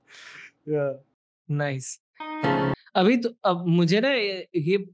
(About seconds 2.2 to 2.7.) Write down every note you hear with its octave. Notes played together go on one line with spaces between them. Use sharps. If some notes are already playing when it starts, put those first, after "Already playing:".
Already playing: D#4
C#2 C#3 F3 A3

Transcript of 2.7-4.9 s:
अभी तो अब मुझे ना ये